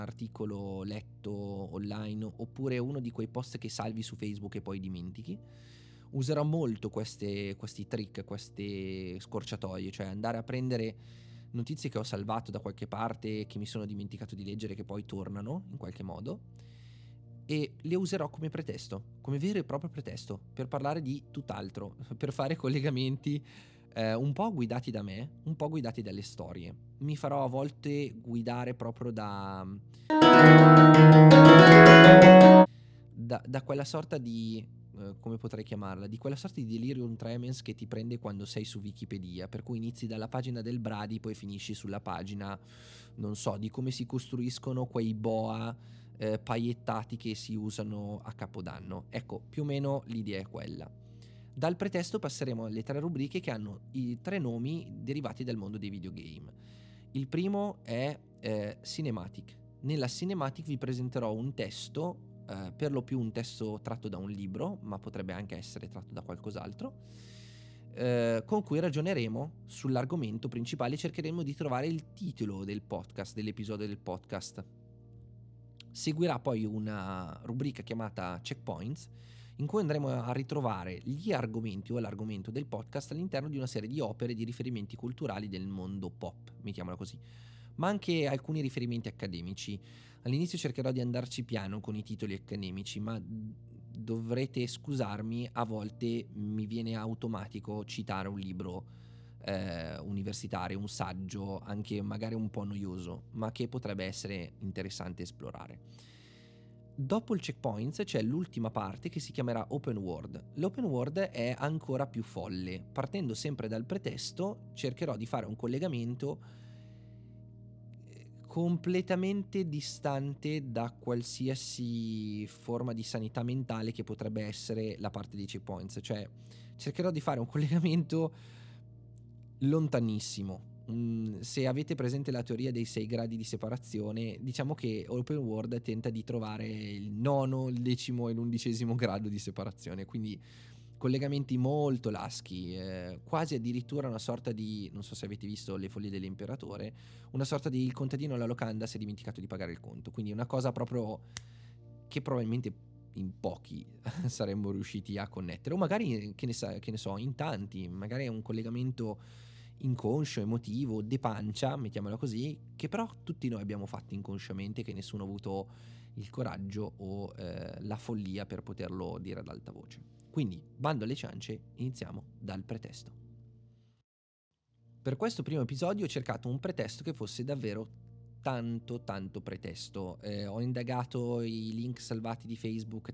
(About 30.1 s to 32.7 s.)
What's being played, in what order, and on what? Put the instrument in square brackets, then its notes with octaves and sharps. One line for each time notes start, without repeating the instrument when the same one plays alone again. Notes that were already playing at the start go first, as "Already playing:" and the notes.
Already playing: [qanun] D#4
B3 E4
F#4
D#3
E4
D#4
D#4
D#3
D#3
C#4 D#4
E3 E4
F#4
E3 G#4
C#4 B4
F#3
F#3
D#4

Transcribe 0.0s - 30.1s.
articolo letto online oppure uno di quei post che salvi su Facebook e poi dimentichi. Userò molto queste, questi trick, queste scorciatoie, cioè andare a prendere notizie che ho salvato da qualche parte che mi sono dimenticato di leggere che poi tornano in qualche modo e le userò come pretesto, come vero e proprio pretesto per parlare di tutt'altro, per fare collegamenti eh, un po' guidati da me, un po' guidati dalle storie. Mi farò a volte guidare proprio da,